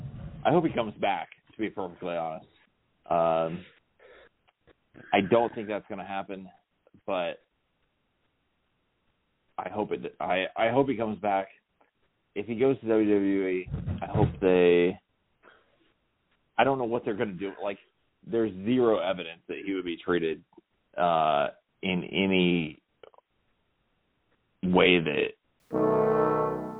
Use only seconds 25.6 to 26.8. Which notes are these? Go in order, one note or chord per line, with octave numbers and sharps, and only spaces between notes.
B1 D#3 A3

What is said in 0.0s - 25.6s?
I hope he comes back, to be perfectly honest. Um I don't think that's going to happen, but I hope it. I I hope he comes back. If he goes to WWE, I hope they. I don't know what they're going to do. Like, there's zero evidence that he would be treated uh, in any way that